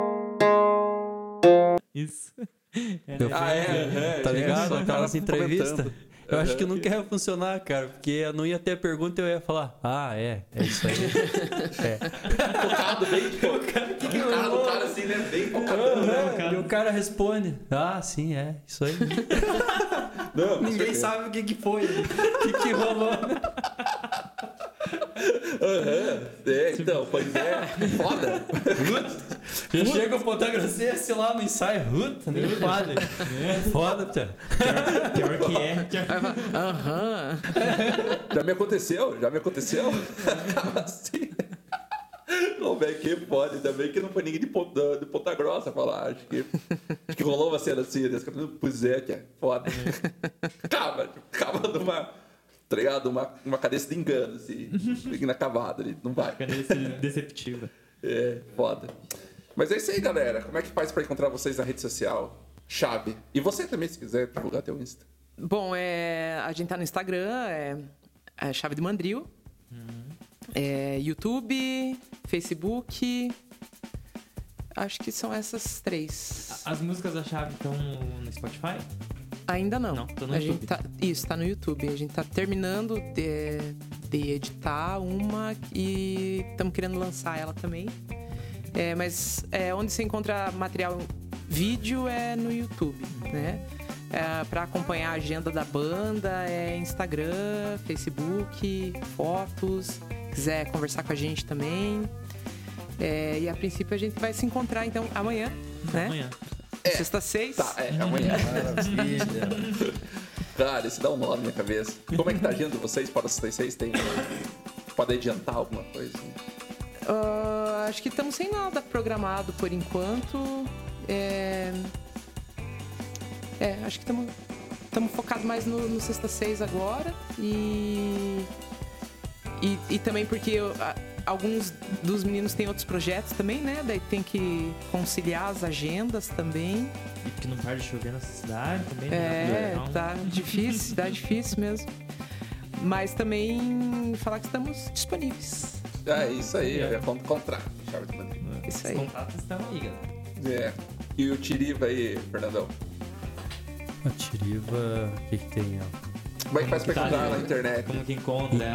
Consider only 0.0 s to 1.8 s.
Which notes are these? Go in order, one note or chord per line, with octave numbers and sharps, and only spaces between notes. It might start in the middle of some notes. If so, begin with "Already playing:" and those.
Already playing: G#3 A#3
G#3
F3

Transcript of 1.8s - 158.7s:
Isso. Eu Ah, falei, é, é, tá é, ligado? só Aquelas cara entrevistas. Eu acho que nunca ia funcionar, cara, porque eu não ia ter a pergunta e eu ia falar, ah, é, é isso aí. é. Focado bem, tipo, o cara, do cara assim, né? Bem focado. Aham, E o cara responde, ah, sim, é, isso aí. Não, Ninguém certeza. sabe o que, que foi, o que, que rolou. Aham. É, então, pois é. Foda. Já chega o Ponta Grossense lá no ensaio, puta, nem fale. Foda, tia. Pior que é. Aham. Já me aconteceu, já me aconteceu. assim. Como é que pode? Ainda bem que não foi ninguém de Ponta, de ponta Grossa falar. Acho que, acho que rolou uma cena assim. Né? Pois é, que é foda. Acaba, acaba numa, tá ligado? Uma, uma cadência de engano, assim. Inacabada ali, não vai. Cadê esse deceptiva? É, foda. Mas é isso aí, galera. Como é que faz pra encontrar vocês na rede social? Chave. E você também, se quiser divulgar teu Insta. Bom, é, a gente tá no Instagram, é, é Chave de Mandril. É, YouTube, Facebook. Acho que são essas três. As músicas da chave estão no Spotify? Ainda não. Não, tô no a YouTube. gente tá, isso, tá no YouTube. A gente tá terminando de, de editar uma e estamos querendo lançar ela também. É, mas é, onde você encontra material vídeo é no YouTube, né? É, para acompanhar a agenda da banda é Instagram, Facebook, fotos. Quiser conversar com a gente também. É, e a princípio a gente vai se encontrar então amanhã, né? Amanhã. Sexta seis. Tá, é, amanhã. Maravilha. Cara, isso dá um nó na minha cabeça. Como é que tá a agenda de vocês para os 66? Tem. Pode adiantar alguma coisa? Ah, acho que estamos sem nada programado por enquanto. É, é acho que estamos focados mais no, no Sexta 6 agora. E, e, e também porque eu- a- alguns dos meninos têm outros projetos também, né? Daí tem que conciliar as agendas também. E porque não para de chover nessa cidade também. né? É, Então, tá difícil, tá difícil mesmo. Mas também falar que estamos disponíveis. É isso aí, é ponto Madrid. Isso Os aí. contatos estão aí, galera. É. E o Tiriva aí, Fernandão? A Tiriva, o que, que tem? ó? Como é que faz pra Tá encontrar ali, na internet? Como que encontra ela?